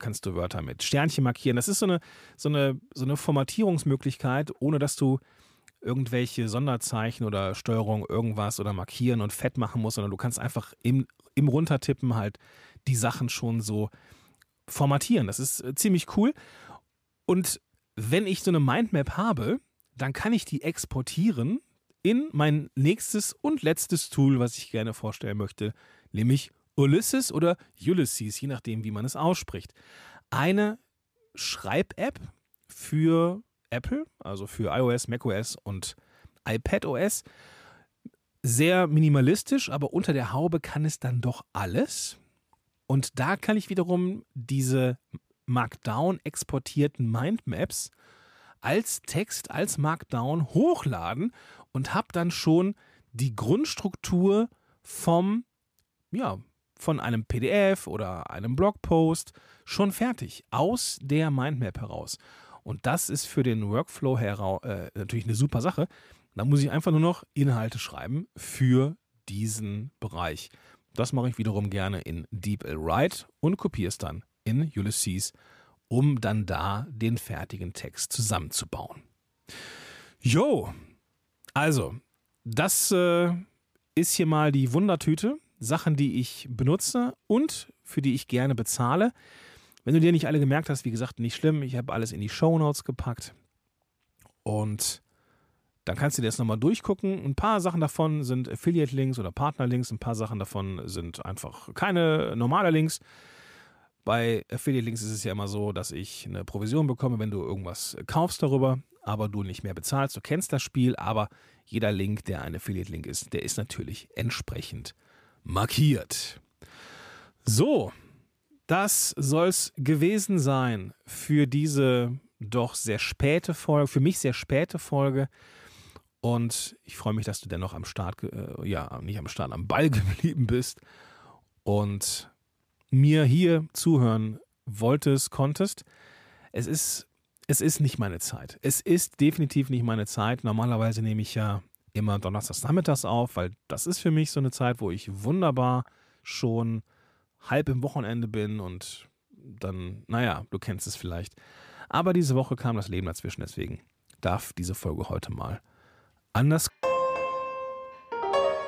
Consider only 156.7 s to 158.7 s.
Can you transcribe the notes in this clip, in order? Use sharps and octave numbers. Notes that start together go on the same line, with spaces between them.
C5
C5
A#4
G4
C#5
D#5